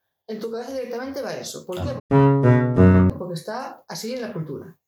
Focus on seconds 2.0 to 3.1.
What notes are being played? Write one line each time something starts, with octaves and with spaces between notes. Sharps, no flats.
C#3
B2
F#2